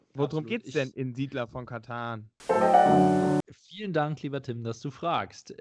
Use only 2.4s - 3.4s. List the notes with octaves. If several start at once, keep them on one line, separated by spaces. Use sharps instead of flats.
A2 F#3 A4 C5
D#5 G5
D5 F#5
F#2 D3 F#3
D3 F#3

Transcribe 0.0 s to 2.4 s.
Worum geht es denn in Siedler von Katan?